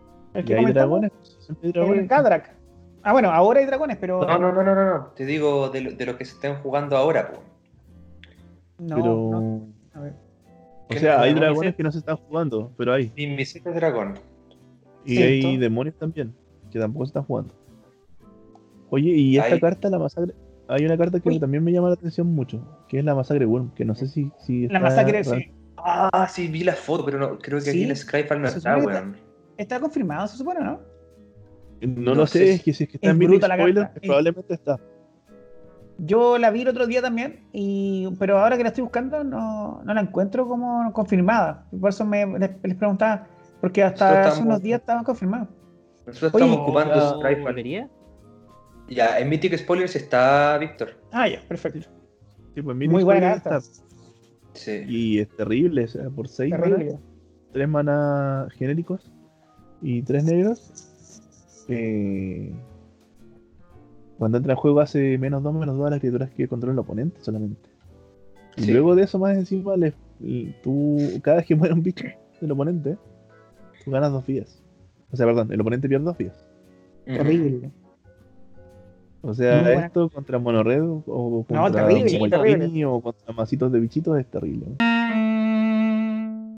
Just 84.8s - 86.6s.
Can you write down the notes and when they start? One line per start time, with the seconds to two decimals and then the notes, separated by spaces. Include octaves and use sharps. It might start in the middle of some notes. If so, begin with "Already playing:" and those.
Already playing: A#3
85.12 A3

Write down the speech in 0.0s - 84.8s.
¿Y hay dragones? El Kadrak. Ah, bueno, ahora hay dragones, pero. No, no, no, no, no. Te digo de, lo, que se estén jugando ahora, pues. No, pero... A ver. O sea, hay dragones que no se están jugando, pero hay. Y mi es dragón. Y hay demonios también, que tampoco se están jugando. Oye, y esta carta, la masacre. Hay una carta que también me llama la atención mucho, que es la masacre Worm, que no sé si. si la masacre, sí. Ah, sí, vi la foto, pero no, creo que aquí en Skype no está, weón. Está confirmado, se supone, ¿no? No, lo sé, es que si es que está en bruta spoiler, probablemente está. Yo la vi el otro día también, y, pero ahora que la estoy buscando no, no la encuentro como confirmada. Por eso me, les, preguntaba, porque hasta hace unos días estaban confirmados. Nosotros estamos ocupando Skyfall. Ya, en Mythic Spoilers está Víctor. Ah, ya, perfecto. Sí, pues Muy buena está. Sí. Y es terrible, o sea, por 6 manas, 3 manas genéricos y 3 negros. Eh, cuando entra en juego hace menos 2, menos 2 a las criaturas que controla el oponente solamente. Y luego de eso, más encima, le, tú, cada vez que muere un bicho del oponente, tú ganas 2 vías. O sea, perdón, el oponente pierde 2 vías. Horrible. O sea, esto contra Monored o contra terrible, o contra masitos de bichitos es terrible.